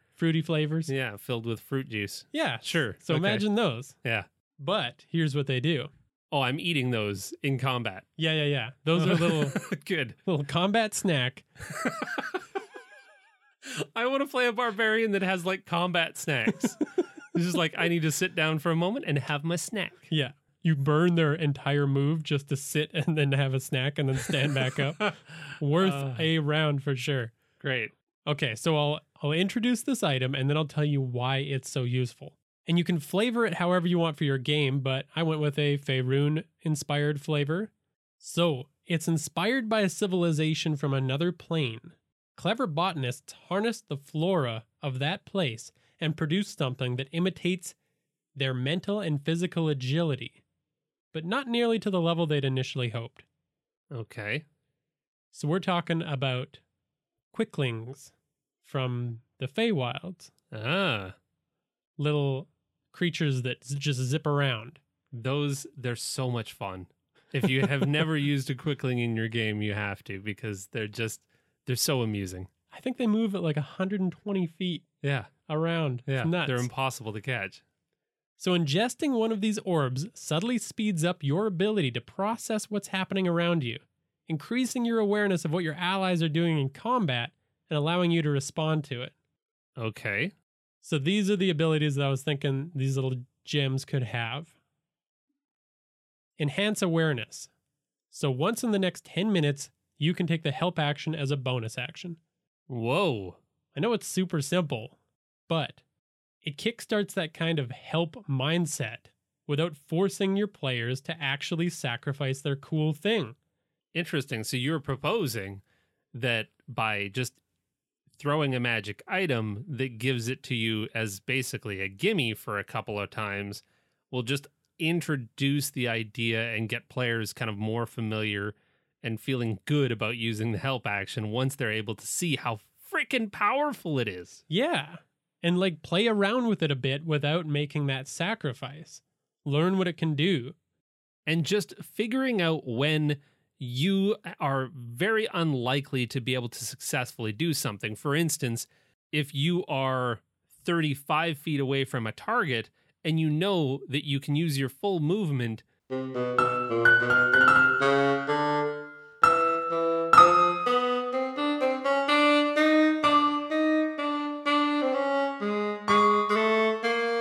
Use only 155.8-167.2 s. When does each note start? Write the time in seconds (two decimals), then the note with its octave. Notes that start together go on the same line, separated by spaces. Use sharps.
155.91 C3
156.14 B2
156.38 B2 E6
156.70 A#2
156.85 F#6
157.01 B2
157.10 F6
157.33 C3 F#6
157.41 F6
157.48 E6
157.56 F6
157.81 C#3
158.28 D3
159.23 E3 E6
159.71 E3
160.13 E6
160.18 F3 D#6
160.66 B3
161.13 C4
161.37 D4
161.61 C4
161.85 C#4
162.08 D4
162.56 D#4
163.03 D4 D6
163.50 D#4
163.98 D4
164.46 D4
164.82 C4
164.94 C#4
165.41 G#3
165.88 G#3 C#6
166.30 G#3
166.36 A3
166.83 A#3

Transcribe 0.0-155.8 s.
Fruity flavors? yeah filled with fruit juice Yeah. Sure, So okay. imagine those. yeah But here's what they do. Oh i'm eating those in combat Yeah, yeah, yeah. Those are little good little combat snack. i want to play a barbarian that has like combat snacks This is like i need to sit down for a moment and have my snack Yeah. You burn their entire move just to sit and then have a snack and then stand back up. Worth Uh. a round for sure. great Okay, so I'll I'll introduce this item and then I'll tell you why it's so useful. And you can flavor it however you want for your game, but I went with a Faerun inspired flavor. So, it's inspired by a civilization from another plane. Clever botanists harnessed the flora of that place and produced something that imitates their mental and physical agility, but not nearly to the level they'd initially hoped. okay So we're talking about quicklings from the Feywilds, ah little creatures that just zip around. those they're so much fun if you have never used a quickling in your game you have to because they're just they're so amusing I think they move at like 120 feet yeah around. yeah they're impossible to catch so ingesting one of these orbs subtly speeds up your ability to process what's happening around you, increasing your awareness of what your allies are doing in combat and allowing you to respond to it. okay So these are the abilities that I was thinking these little gems could have. Enhance awareness. So once in the next 10 minutes, you can take the help action as a bonus action. Whoa. I know it's super simple, but it kickstarts that kind of help mindset without forcing your players to actually sacrifice their cool thing. Interesting. So you're proposing that by just throwing a magic item that gives it to you as basically a gimme for a couple of times will just introduce the idea and get players kind of more familiar and feeling good about using the help action once they're able to see how freaking powerful it is. Yeah. And like play around with it a bit without making that sacrifice. Learn what it can do. And just figuring out when you are very unlikely to be able to successfully do something. For instance, if you are 35 feet away from a target and you know that you can use your full movement,